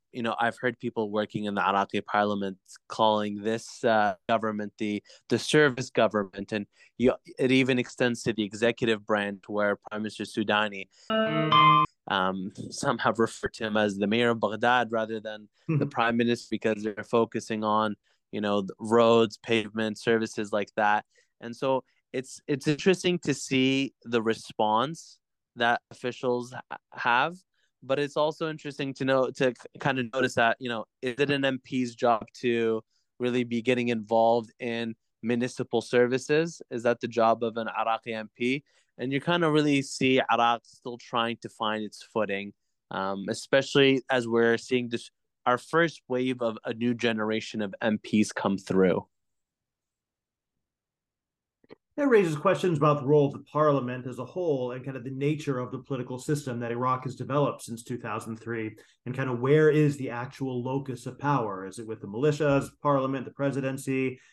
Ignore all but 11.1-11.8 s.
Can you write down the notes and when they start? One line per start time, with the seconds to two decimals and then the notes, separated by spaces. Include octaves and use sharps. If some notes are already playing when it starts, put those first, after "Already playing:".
Already playing: A3
11.27 D#3
11.52 D#3 C6 D6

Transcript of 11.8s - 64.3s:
um, some have referred to him as the mayor of Baghdad rather than mm-hmm. the prime minister because they're focusing on you know roads, pavement, services like that, and so it's it's interesting to see the response that officials have but it's also interesting to know to kind of notice that you know is it an MP's job to really be getting involved in municipal services? Is that the job of an Iraqi MP? And you kind of really see Iraq still trying to find its footing, um, especially as we're seeing this our first wave of a new generation of MPs come through. That raises questions about the role of the parliament as a whole and kind of the nature of the political system that Iraq has developed since 2003, and kind of where is the actual locus of power? Is it with the militias, parliament, the presidency?